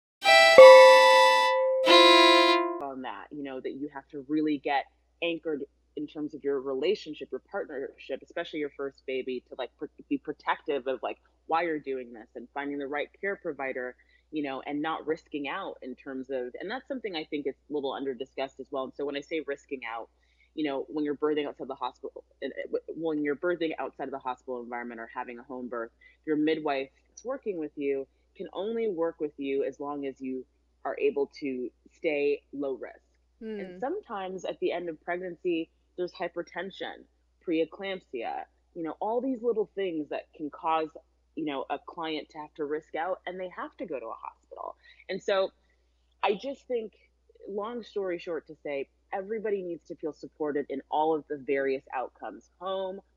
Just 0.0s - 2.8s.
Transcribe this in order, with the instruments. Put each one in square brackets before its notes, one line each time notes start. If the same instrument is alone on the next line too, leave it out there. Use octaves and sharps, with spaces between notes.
[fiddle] E5 G5
[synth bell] C5 [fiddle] A5 B5
[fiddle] E4 F4